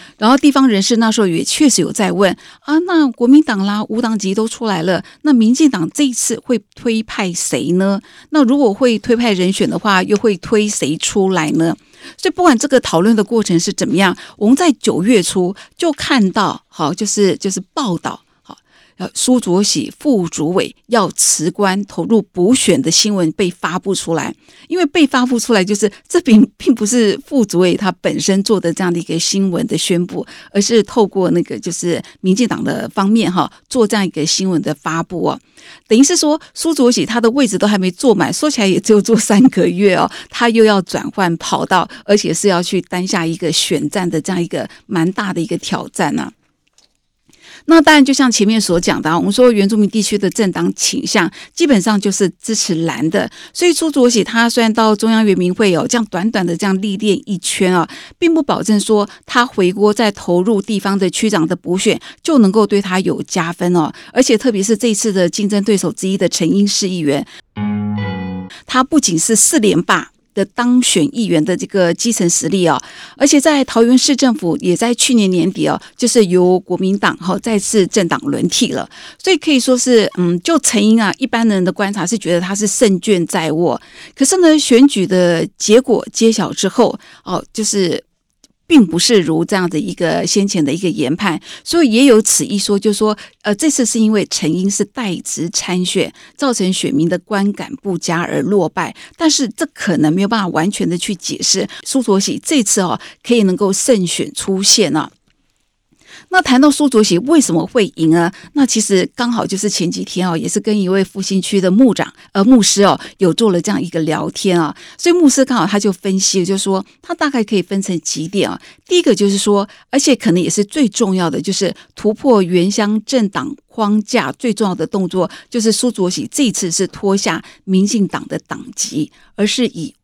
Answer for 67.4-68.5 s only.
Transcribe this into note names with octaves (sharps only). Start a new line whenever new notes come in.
G#2
F#2 B4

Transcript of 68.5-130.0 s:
他不仅是四连霸。的当选议员的这个基层实力啊，而且在桃园市政府也在去年年底哦，就是由国民党哈再次政党轮替了，所以可以说是嗯，就陈英啊，一般人的观察是觉得他是胜券在握。可是呢，选举的结果揭晓之后哦，就是并不是如这样的一个先前的一个研判，所以也有此一说，就是说，呃，这次是因为陈英是代职参选，造成选民的观感不佳而落败，但是这可能没有办法完全的去解释苏卓喜这次哦可以能够胜选出现啊。那谈到苏卓喜为什么会赢呢？那其实刚好就是前几天哦，也是跟一位复兴区的牧长呃牧师哦，有做了这样一个聊天啊，所以牧师刚好他就分析，就是说他大概可以分成几点啊。第一个就是说，而且可能也是最重要的，就是突破原乡政党框架最重要的动作，就是苏卓喜这次是脱下民进党的党籍，而是以。